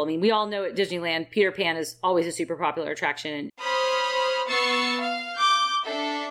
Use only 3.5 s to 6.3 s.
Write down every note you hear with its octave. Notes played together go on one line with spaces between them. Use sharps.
C5 C#5 B5 D#6 F6
B3 C#6 E6 A6 C7 C#7
F5
D6 G6
D4 A4 E5